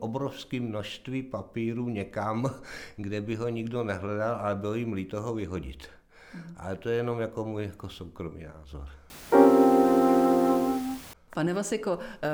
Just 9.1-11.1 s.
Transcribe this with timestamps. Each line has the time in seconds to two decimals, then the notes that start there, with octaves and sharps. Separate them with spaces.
9.32 F3 C4 C#4 G4 A#4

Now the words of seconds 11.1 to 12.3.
Pane Vasiko,